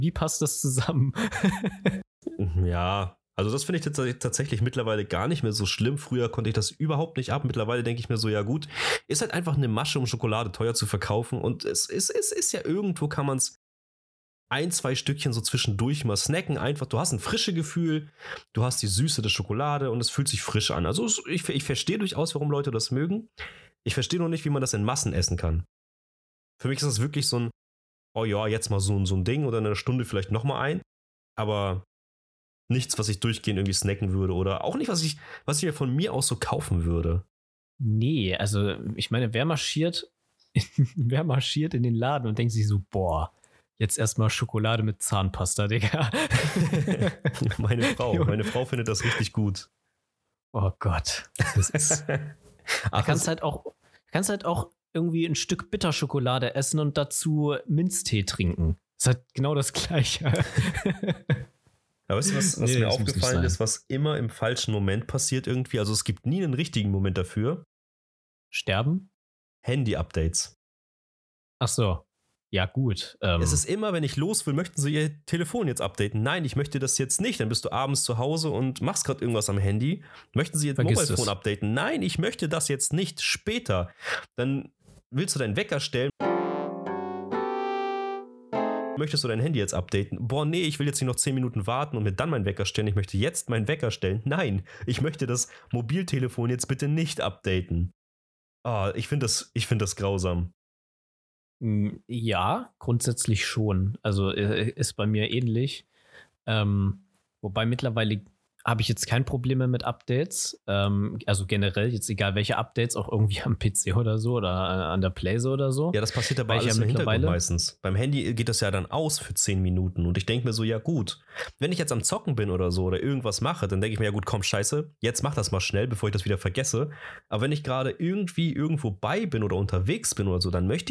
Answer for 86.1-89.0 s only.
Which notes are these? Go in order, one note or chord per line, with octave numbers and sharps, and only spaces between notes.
D3 F3 G3 C#4
G2 F#4
B3 F#4 G4 A4
A3 C4 D#4 G#4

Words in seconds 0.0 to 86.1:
Wie passt das zusammen? ja, also das finde ich tatsächlich mittlerweile gar nicht mehr so schlimm. Früher konnte ich das überhaupt nicht ab. Mittlerweile denke ich mir so, ja gut, ist halt einfach eine Masche, um Schokolade teuer zu verkaufen. Und es, es, es ist ja irgendwo, kann man es ein, zwei Stückchen so zwischendurch mal snacken. Einfach, du hast ein frisches Gefühl, du hast die Süße der Schokolade und es fühlt sich frisch an. Also ich, ich verstehe durchaus, warum Leute das mögen. Ich verstehe noch nicht, wie man das in Massen essen kann. Für mich ist das wirklich so ein, oh ja, jetzt mal so, so ein Ding oder in einer Stunde vielleicht nochmal ein. Aber nichts, was ich durchgehend irgendwie snacken würde oder auch nicht, was ich, was ich mir von mir aus so kaufen würde. Nee, also ich meine, wer marschiert, wer marschiert in den Laden und denkt sich so, boah, jetzt erstmal Schokolade mit Zahnpasta, Digga. meine Frau, meine Frau findet das richtig gut. Oh Gott. Das ist. Ach, kannst halt auch, kannst halt auch irgendwie ein Stück Bitterschokolade essen und dazu Minztee trinken. Das ist halt genau das Gleiche. Aber weißt du, was, was nee, mir aufgefallen ist, was immer im falschen Moment passiert irgendwie? Also es gibt nie einen richtigen Moment dafür. Sterben? Handy-Updates. Ach so. Ja, gut. Ähm. Es ist immer, wenn ich los will, möchten sie ihr Telefon jetzt updaten. Nein, ich möchte das jetzt nicht. Dann bist du abends zu Hause und machst gerade irgendwas am Handy. Möchten sie ihr Mobilfon updaten? Nein, ich möchte das jetzt nicht. Später. Dann willst du deinen Wecker stellen?